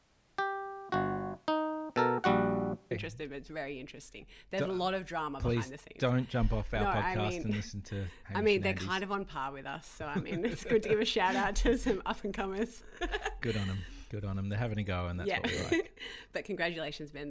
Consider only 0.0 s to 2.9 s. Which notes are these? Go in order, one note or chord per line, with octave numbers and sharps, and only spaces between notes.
G4
G1 F#4
D#4
B2 A4 A#4
A#1 G3 F#4 F#5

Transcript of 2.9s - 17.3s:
interested but it's very interesting there's Don't- a lot of drama behind the scenes don't jump off our No, I podcast mean- and listen to. I mean, they're kind of on par with us, so I mean, it's good to give a shout out to some up and comers. good on them. Good on them. They're having a go, and that's yeah, what we like. but congratulations, Ben.